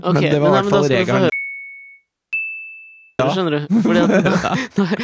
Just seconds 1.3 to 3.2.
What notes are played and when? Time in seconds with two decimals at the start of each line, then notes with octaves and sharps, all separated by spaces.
1.32 C#7
2.33 E7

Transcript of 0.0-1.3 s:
Ok, men det var i nei, hvert men da fall skal du få regelen høre,